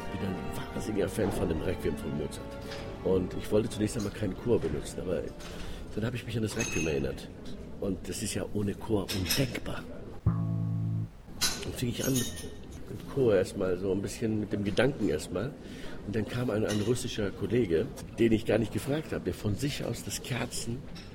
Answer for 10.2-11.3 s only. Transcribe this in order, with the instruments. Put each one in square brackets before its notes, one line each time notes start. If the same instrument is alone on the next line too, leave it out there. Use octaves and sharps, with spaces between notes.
[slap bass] A2 E3 F3 C#4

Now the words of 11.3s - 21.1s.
Dann fing ich an mit dem Chor erstmal, so ein bisschen mit dem Gedanken erstmal. Und dann kam ein, ein russischer Kollege, den ich gar nicht gefragt habe, der von sich aus das Kerzen,